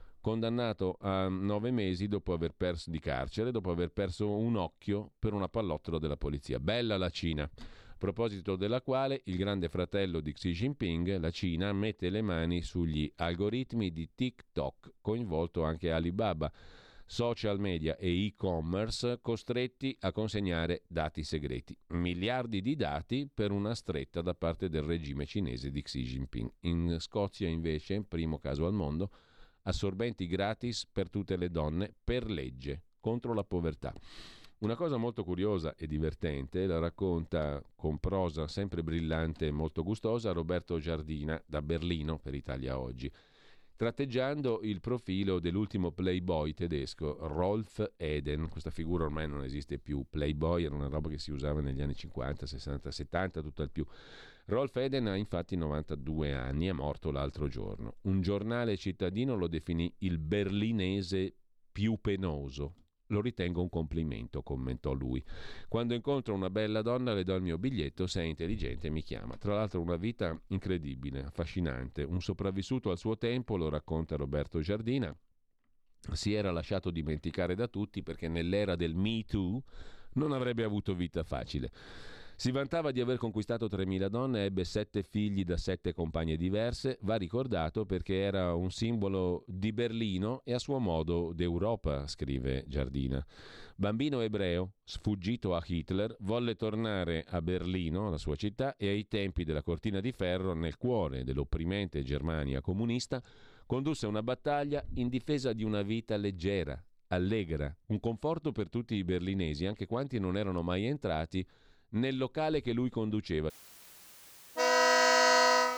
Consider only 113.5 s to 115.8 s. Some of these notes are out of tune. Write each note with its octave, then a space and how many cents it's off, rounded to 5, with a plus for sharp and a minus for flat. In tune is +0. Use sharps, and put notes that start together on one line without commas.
B3 +30 E4 -45 F5 +0